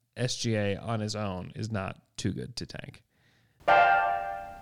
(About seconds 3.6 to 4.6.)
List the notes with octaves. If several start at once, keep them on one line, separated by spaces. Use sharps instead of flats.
D5 F5 G5 A5